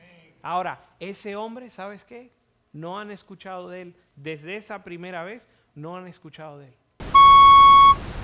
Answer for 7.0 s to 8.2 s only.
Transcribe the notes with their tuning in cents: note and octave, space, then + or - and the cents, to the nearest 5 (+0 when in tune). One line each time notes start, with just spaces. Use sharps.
C#6 +0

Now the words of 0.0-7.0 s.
Ahora, ese hombre, ¿sabes qué? No han escuchado de él. Desde esa primera vez no han escuchado de él.